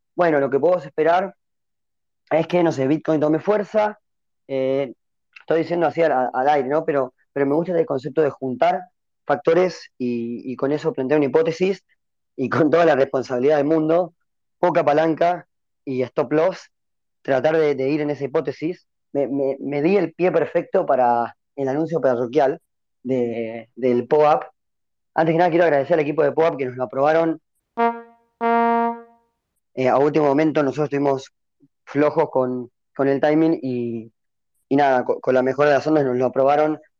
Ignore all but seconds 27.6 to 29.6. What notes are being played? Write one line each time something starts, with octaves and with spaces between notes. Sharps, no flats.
A#3
A#3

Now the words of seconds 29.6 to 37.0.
eh, a último momento. Nosotros estuvimos flojos con, el timing y, nada, con, la mejor de las ondas nos lo aprobaron